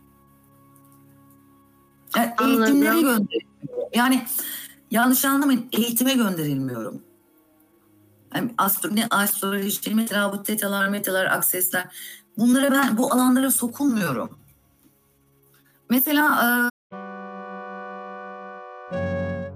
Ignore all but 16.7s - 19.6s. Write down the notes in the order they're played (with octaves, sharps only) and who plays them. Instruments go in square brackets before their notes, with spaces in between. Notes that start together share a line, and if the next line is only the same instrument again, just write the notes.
[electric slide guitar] G3 [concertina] F#4 B4 D5
[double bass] F#2 C#3 [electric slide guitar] F3 A#3 G5 [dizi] C#5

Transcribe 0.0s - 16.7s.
Yani Anladım. eğitimlere gönderilmiyorum. Yani yanlış anlamayın eğitime gönderilmiyorum. Yani astro, ne astroloji, mesela bu tetalar, metalar, aksesler bunlara ben bu alanlara sokulmuyorum. Mesela e,